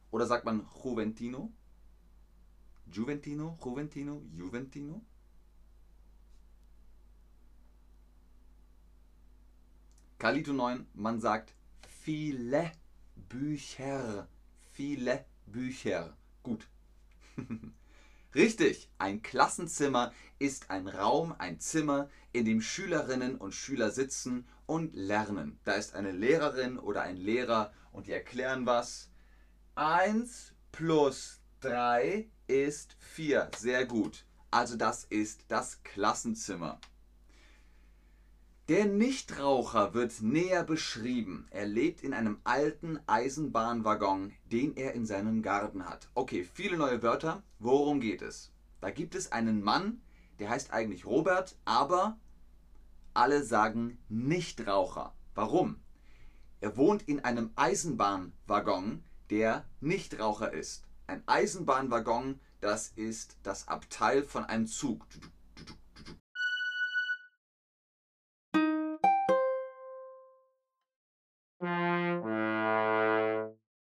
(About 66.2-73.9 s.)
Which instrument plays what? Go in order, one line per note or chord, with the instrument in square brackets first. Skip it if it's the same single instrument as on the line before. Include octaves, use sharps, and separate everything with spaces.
[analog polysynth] F#6
[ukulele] D#4
G5
C5
[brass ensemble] F3
A2